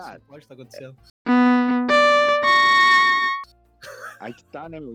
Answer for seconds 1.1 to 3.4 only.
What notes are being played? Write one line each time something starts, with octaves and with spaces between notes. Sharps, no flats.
B3
D5
C#6 A#6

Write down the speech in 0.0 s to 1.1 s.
cara isso pode estar acontecendo.